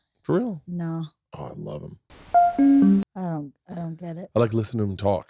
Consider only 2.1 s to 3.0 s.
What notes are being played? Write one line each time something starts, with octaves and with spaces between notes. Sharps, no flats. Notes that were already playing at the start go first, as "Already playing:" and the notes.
F5
C#4
G3